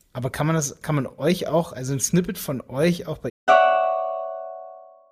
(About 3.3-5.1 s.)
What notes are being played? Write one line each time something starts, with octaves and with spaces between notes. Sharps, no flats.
C#5 D5 E5 F#5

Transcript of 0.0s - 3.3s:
Aber kann man das, kann man euch auch, also ein Snippet von euch auch bei